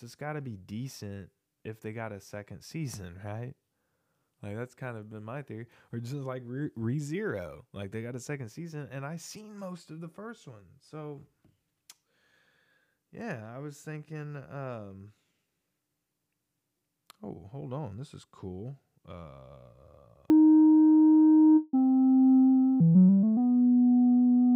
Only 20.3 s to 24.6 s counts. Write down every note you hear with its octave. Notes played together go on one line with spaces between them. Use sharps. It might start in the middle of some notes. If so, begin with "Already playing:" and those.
Already playing: D#4
C4
E3
F#3
G3
A3
B3